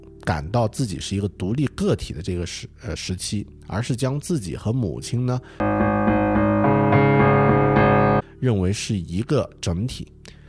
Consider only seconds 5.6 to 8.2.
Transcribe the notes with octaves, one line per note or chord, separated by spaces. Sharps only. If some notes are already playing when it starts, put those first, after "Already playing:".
Already playing: G#1
G#1
G#1
G#1
C#3
C#3
G#1
G#1
G#1